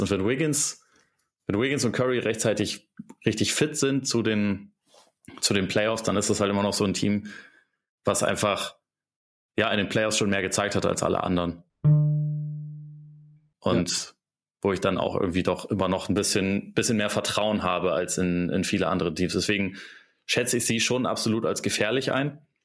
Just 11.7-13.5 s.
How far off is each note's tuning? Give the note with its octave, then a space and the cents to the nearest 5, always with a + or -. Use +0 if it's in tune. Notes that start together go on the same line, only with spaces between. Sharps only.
D3 +35